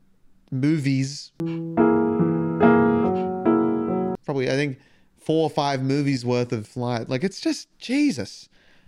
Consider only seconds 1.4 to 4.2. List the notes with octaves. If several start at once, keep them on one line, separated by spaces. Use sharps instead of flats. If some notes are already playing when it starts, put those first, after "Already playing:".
Already playing: E3
A#3 E4 G#4
E3
A#3 E4 G#4
F#3
A#3 E4 G#4
F#3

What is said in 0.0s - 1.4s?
movies.